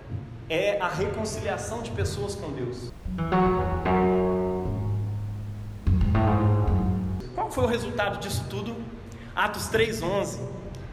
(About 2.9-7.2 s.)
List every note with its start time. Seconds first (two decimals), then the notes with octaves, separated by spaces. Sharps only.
3.05 F#3
3.18 E3
3.32 F#3
3.46 G#2
3.58 E2
3.72 E2
3.85 F#2
4.65 G#2
5.87 F#2
6.01 G#2
6.14 A2
6.27 G#2
6.67 F#2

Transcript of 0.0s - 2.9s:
é a reconciliação de pessoas com Deus.